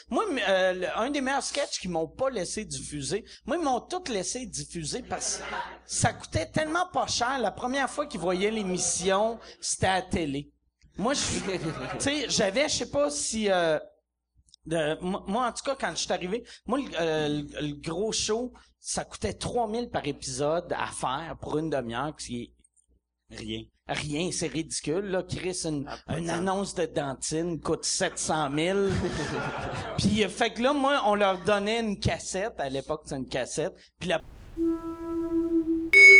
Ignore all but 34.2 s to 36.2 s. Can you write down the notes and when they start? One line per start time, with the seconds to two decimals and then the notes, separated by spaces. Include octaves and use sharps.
34.57 E4
35.93 G4 C#7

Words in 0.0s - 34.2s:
moi, euh, le- un des meilleurs sketchs qu'ils m'ont pas laissé diffuser, moi, ils m'ont tout laissé diffuser parce que ça coûtait tellement pas cher. La première fois qu'ils voyaient l'émission, c'était à la télé. Moi, je, tu sais, j'avais, je sais pas si, euh, de- moi, en tout cas, quand je suis arrivé, moi, le, euh, le- le gros show, ça coûtait 3000 par épisode à faire pour une demi-heure, qui est Rien. Rien, c'est ridicule, là. Chris, une, une annonce de dentine coûte 700 000. Puis, euh, fait que là, moi, on leur donnait une cassette. À l'époque, c'était une cassette. Puis la